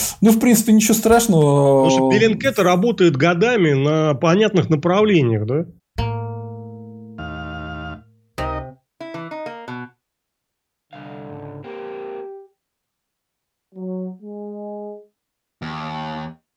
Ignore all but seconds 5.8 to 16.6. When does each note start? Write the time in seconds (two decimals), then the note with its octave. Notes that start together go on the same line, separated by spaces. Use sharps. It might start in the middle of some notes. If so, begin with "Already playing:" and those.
5.98 A2 A#3
7.18 D#2 F5
8.38 C#2 C3 D#4 A#4 D#5
9.00 E4
9.14 E3
9.31 D#4
9.46 A#3
9.68 B2
10.93 C2 D3 F5
11.30 C#2 G#2
11.64 A#3 C4 G4
13.74 F#3
14.22 G#3
15.62 D#2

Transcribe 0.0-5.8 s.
Ну, в принципе, ничего страшного. Потому что Беллинкета работает годами на понятных направлениях, да?